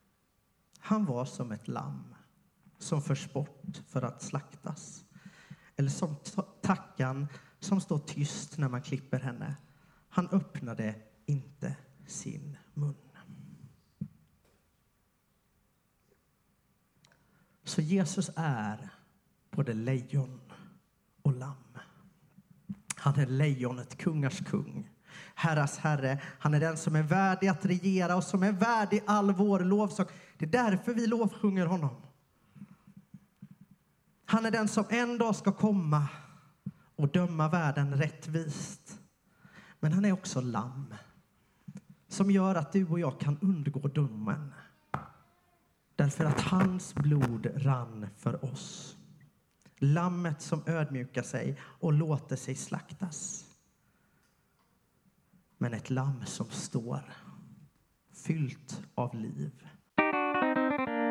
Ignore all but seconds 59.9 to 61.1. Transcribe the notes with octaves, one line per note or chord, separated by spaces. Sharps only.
D#4 G4
D4 F#4
F#4
C4 D#4
C4 D#4
D4
C4
A#3 D4